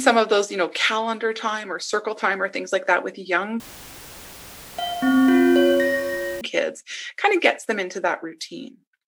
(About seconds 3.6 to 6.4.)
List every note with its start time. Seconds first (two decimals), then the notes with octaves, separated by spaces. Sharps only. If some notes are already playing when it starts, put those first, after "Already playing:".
4.78 F5
5.02 C4
5.28 F4
5.56 C#5
5.80 A#6